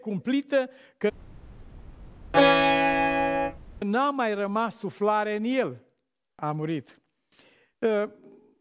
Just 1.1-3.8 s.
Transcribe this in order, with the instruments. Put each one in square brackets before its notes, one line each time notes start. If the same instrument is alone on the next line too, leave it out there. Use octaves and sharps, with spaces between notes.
[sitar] E3 C#4